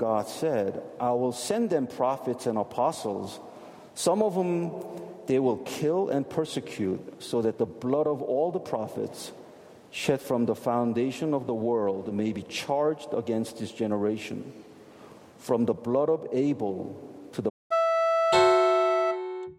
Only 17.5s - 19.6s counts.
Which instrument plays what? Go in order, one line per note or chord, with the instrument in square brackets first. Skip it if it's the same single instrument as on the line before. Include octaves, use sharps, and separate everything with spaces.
[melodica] E5
[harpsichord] F#4 A4 C5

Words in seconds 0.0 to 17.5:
God said, I will send them prophets and apostles, some of them they will kill and persecute, so that the blood of all the prophets shed from the foundation of the world may be charged against this generation, from the blood of Abel to the